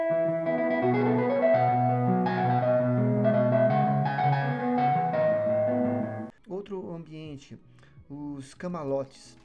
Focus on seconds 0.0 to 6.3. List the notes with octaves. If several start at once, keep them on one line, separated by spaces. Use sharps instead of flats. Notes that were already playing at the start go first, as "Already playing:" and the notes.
Already playing: E4
E3
E3
B3 E4
E4
B3
E4
B2 F#4
G#4
B3
A4
B3 B4
C#5
B3
E5
B2 F#5
B2
B3
F#3
B2 G#5
F#5
B2
F#5
B2 D#5
B2
G#3
B2
E5
B2 D#5
G#3 E5
C#3 F#5
C#3
C#3 G#5
F#5
C#3
G#5
B3
B3
C#3 F#5
E3
A2 D#5
A2
A2
B3
A2
A2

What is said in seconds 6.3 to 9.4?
Outro ambiente, os camalotes,